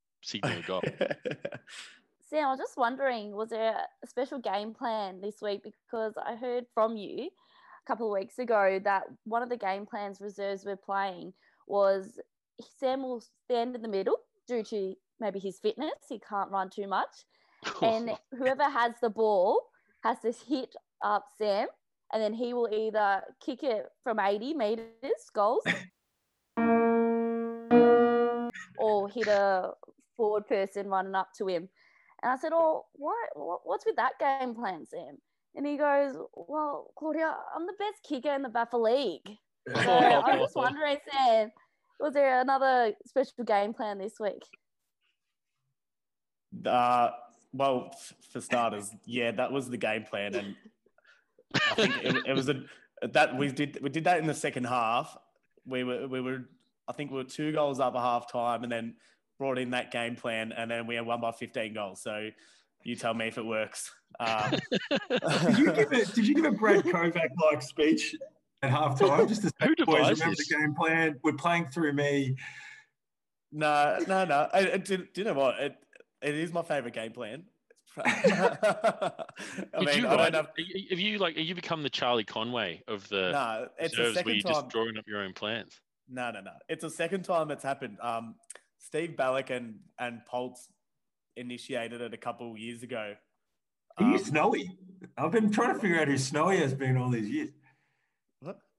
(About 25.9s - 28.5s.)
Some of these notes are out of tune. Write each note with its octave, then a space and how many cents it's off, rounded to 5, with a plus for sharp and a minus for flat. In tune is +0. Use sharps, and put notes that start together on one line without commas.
A#3 -20
A#3 +35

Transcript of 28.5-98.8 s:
or hit a forward person running up to him. And I said, "Oh, what? what- What's with that game plan, Sam?" And he goes, "Well, Claudia, I'm the best kicker in the VAFA League." So I was just wondering, Sam, was there another special game plan this week? Uh, well, f- for starters, yeah, that was the game plan, and I think it, it was a that we did we did that in the second half. We were we were I think we were two goals up at half time, and then brought in that game plan, and then we had one by fifteen goals. So you tell me if it works. Uh, did you give it? Did you give a Brad Kovac like speech at halftime? Just to say, Who boys, devised remember this? the game plan. We're playing through me. no, no, no. I, I, do, do you know what? It, it is my favorite game plan. I Did mean, you I write, don't have you like have you become the Charlie Conway of the No, it's the reserves where second you're time. just drawing up your own plans? No, no, no. It's the second time it's happened. Um, Steve Ballack and and Pultz initiated it a couple of years ago. Are you Um, Snowy? I've been trying to figure out who Snowy has been all these years. what?